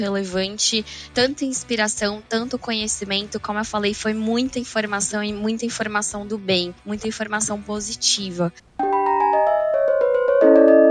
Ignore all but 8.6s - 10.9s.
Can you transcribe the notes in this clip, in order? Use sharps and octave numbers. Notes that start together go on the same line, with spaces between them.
D4 G4 G5
B5
A#5
G#5
D#5
E5
D#5
C#5
C5
B4
C5
C#5
C#4 E4 A4 D#5
D5
D#5